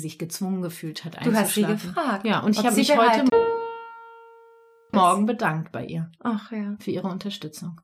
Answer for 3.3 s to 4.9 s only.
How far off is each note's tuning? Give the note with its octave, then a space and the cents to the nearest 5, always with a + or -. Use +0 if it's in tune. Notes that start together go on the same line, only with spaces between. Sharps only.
A#4 -25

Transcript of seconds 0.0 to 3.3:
sich gezwungen gefühlt hat, Du hast sie gefragt. Ja, und ich habe mich heute ist.